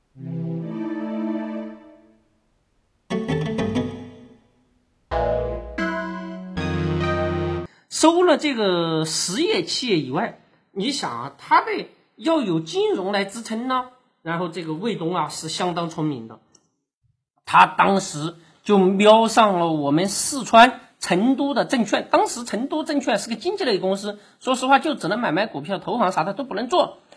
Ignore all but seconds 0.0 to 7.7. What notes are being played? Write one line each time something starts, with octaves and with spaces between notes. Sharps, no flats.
C3 E3
A3 D#4 E4 A4 D5
F#3 A3 F#4
D#2 C#4 G4 A4 A5
D3 A3
A#1 G2 C#3 A3 G#4 G5
B2 D3 B3 D#5 G#5
A#1 A#2 E3 G#3
F#3 E4 C6 F#6
F2 D#3 D#6 G#6
D#5 G5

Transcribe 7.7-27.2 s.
收了这个实业企业以外，你想啊，他得要有金融来支撑呢，然后这个卫东啊是相当聪明的，他当时就瞄上了我们四川。成都的证券，当时成都证券是个经纪类公司，说实话就只能买卖股票、投行啥的都不能做。